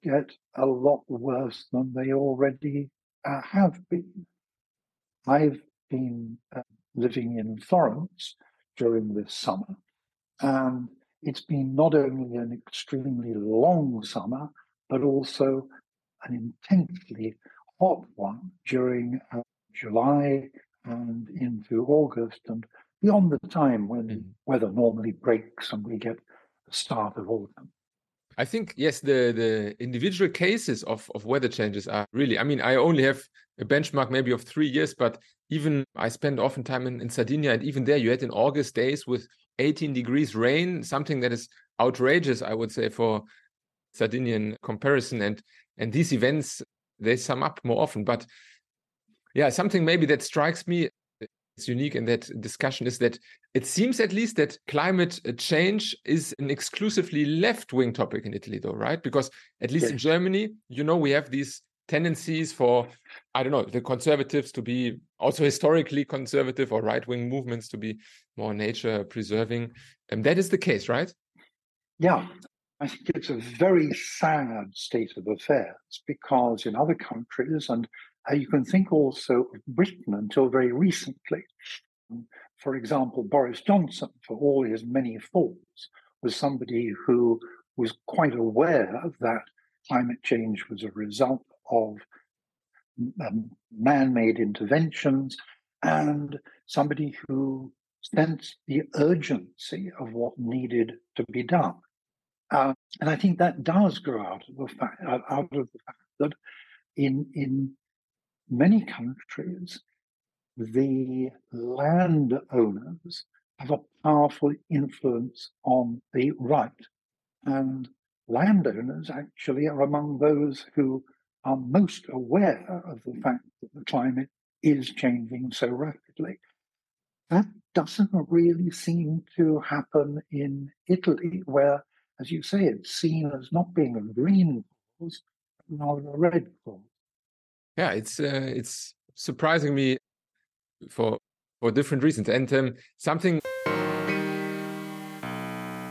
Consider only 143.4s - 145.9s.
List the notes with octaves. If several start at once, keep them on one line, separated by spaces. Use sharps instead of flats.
C5
A1 D#3 F#3 A#4 C6 C#7
D#3 G3 B6 C#7 D#7
B1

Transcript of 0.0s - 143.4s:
get a lot worse than they already uh, have been. I've been uh, living in Florence during this summer, and it's been not only an extremely long summer, but also an intensely hot one during uh, July and into August and beyond the time when mm. weather normally breaks and we get the start of autumn. I think yes, the the individual cases of of weather changes are really. I mean, I only have a benchmark maybe of three years, but even I spend often time in, in Sardinia, and even there you had in August days with 18 degrees rain, something that is outrageous, I would say, for Sardinian comparison. And and these events they sum up more often. But yeah, something maybe that strikes me is unique in that discussion is that it seems at least that climate uh, change is an exclusively left wing topic in Italy, though, right? Because at least yes. in Germany, you know, we have these tendencies for, I don't know, the conservatives to be also historically conservative or right wing movements to be more nature preserving. And that is the case, right? Yeah. I think it's a very sad state of affairs because in other countries, and uh, you can think also of Britain until very recently. For example, Boris Johnson, for all his many faults, was somebody who was quite aware that climate change was a result of um, man made interventions and somebody who sensed the urgency of what needed to be done. Uh, and I think that does grow out of the fact, out of the fact that in, in many countries, the landowners have a powerful influence on the right. And landowners actually are among those who are most aware of the fact that the climate is changing so rapidly. That doesn't really seem to happen in Italy, where, as you say, it's seen as not being a green cause, rather a red cause yeah, it's uh, it's surprising me for for different reasons. And um, something